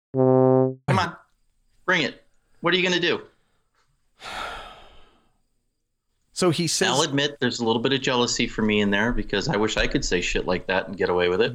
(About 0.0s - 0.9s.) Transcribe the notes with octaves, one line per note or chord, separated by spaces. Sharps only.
C3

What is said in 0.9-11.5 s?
Come on, bring it. What are you going to do? So he says, I'll admit there's a little bit of jealousy for me in there because I wish I could say shit like that and get away with it.